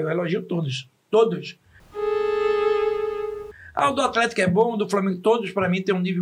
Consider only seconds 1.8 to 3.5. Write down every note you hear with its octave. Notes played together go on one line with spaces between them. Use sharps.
G#4 A4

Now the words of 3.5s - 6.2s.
Ah, o do Atlético é bom, o do Flamengo, todos para mim tem um nível